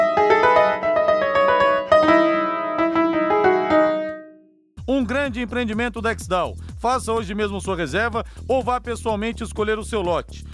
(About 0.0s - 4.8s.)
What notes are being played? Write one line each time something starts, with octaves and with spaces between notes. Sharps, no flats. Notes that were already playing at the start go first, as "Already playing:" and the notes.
Already playing: D#5 E5
G#4
A4
B4
D#5
E5
D#5
D#5
C#5
C#5
B4
C#5
D#5
D#4
E4
E4
E4
D#4
G#4
F#4
D#4